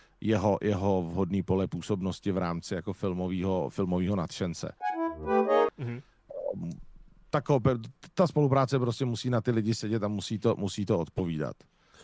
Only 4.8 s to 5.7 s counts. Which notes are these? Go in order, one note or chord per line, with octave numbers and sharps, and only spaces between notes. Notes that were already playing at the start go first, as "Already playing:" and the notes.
F#5 G#5
E4
D#2
A3 G4 B4
A#3 D#4 G#4 C#5 D#5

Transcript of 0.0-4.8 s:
jeho, jeho vhodný pole působnosti v rámci jako filmového filmového nadšence.